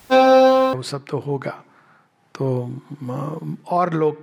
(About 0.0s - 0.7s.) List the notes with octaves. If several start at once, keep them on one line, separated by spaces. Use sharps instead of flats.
C4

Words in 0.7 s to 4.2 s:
वो सब तो होगा। तो और लोग